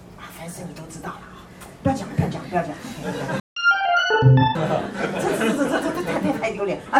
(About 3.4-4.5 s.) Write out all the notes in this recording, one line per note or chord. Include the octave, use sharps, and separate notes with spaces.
F6
G5
F5
F#6
A4
C3
A5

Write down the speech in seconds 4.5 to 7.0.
这这这这这这太太太丢脸啊！